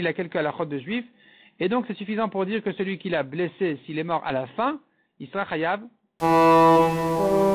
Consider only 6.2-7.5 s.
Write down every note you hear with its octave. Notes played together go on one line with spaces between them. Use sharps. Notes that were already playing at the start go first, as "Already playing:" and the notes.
Already playing: E3
E3
G3